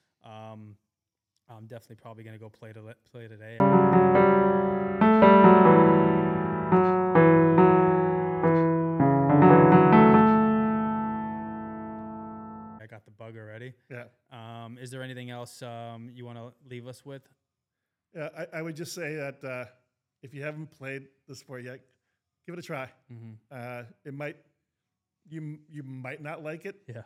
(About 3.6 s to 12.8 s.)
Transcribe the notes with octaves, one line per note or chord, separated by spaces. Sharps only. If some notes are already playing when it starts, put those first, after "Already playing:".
Already playing: C#3 G3
F#3
F#3
G3
A3
G3
F#3
E3
F#3
E3
F#3
E3
C#3
D3
F#3
E3
F#3
A3
A3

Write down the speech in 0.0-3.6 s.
Um, I'm definitely probably going to go play to play today.